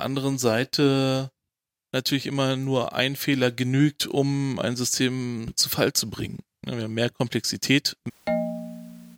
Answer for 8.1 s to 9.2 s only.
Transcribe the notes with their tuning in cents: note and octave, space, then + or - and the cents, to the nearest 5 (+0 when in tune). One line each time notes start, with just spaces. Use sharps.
F3 +0 A#3 +5 D#5 +0